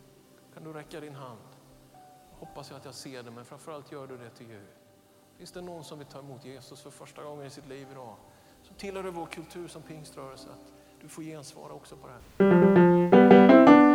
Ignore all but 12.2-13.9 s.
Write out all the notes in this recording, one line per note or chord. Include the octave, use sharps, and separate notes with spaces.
G3
F3
G3
F3
G3 B3
G3 B3
C4 E4
B3 D4